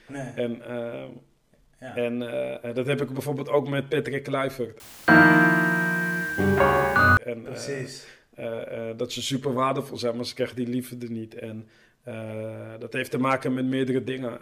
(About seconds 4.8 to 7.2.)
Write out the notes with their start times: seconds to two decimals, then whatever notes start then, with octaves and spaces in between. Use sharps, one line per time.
5.08 D#3 F3 A#3 E4 G6
6.38 C#3 G3 F#4
6.57 D2 C#5
6.96 F#2 B2 D6 D#6 F#6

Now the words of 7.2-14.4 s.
En, eh, precies. Dat ze super waardevol zijn, maar ze krijgen die liefde niet. En eh, dat heeft te maken met meerdere dingen.